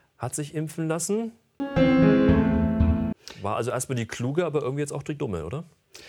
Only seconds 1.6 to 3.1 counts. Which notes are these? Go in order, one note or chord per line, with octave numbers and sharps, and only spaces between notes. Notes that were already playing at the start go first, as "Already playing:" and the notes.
Already playing: C#4
E3 C4
E3 G#3
E2 A3
E2
E2